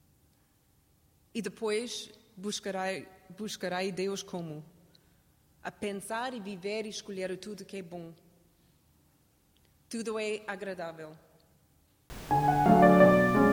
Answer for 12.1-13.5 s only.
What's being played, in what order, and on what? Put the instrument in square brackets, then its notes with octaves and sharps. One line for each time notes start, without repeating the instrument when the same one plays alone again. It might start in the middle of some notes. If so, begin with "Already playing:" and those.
[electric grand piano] D3 G#5
F#5
F#3 A3 D4 F5
D5
B2 D5
G#3 C#4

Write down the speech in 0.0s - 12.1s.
E depois buscarei, buscarei Deus como? A pensar e viver e escolher tudo que é bom. Tudo é agradável.